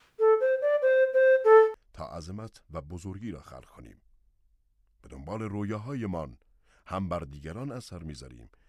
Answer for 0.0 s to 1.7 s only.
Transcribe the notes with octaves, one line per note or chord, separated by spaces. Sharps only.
A4
C5
D5
C5
C5
A4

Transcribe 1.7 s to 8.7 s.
تا عظمت و بزرگی را خلق کنیم. به دنبال رویاهایمان هم بر دیگران اثر می‌ذاریم